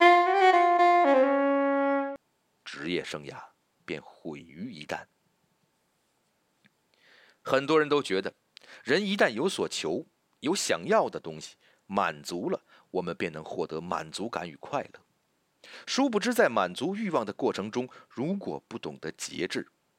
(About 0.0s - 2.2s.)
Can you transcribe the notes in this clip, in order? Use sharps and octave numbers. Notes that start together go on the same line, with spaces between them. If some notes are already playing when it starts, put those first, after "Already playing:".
F4
F#4
G4
F#4
F4
F4
C#4
C4
C#4